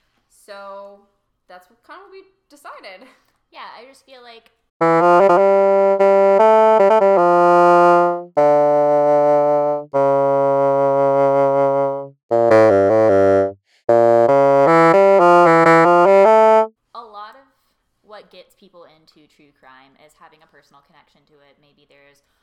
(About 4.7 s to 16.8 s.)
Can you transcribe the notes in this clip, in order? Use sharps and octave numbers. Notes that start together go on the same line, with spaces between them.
E3
F3
G3
F3
G3
G3
A3
G3
A3
G3
F3
D3
C#3
A#2
A2
G2
A2
G2
A#2
C#3
E3
G3
F3
E3
E3
F3
G3
A3